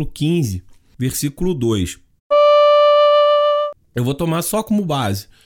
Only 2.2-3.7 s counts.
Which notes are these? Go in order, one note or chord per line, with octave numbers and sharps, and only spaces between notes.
D5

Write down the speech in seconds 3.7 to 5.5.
Eu vou tomar só como base,